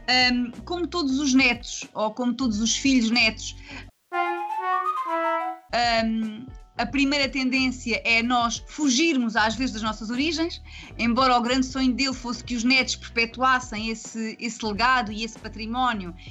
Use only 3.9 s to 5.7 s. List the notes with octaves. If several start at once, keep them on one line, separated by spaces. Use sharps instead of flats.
F4 G5
G#5
G#5
A5
F#4
D6
D#6
C6
E4 B5
A#5
F#5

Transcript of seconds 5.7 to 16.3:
um, a primeira tendência é nós fugirmos às vezes das nossas origens, embora o grande sonho dele fosse que os netos perpetuassem esse, esse legado e esse património